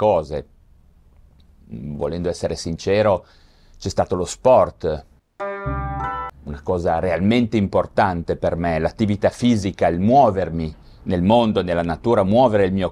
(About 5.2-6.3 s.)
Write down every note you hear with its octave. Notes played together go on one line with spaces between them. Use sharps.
G3
C2 D3 C#4
A4 B4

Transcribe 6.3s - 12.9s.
una cosa realmente importante per me, l'attività fisica, il muovermi nel mondo, nella natura, muovere il mio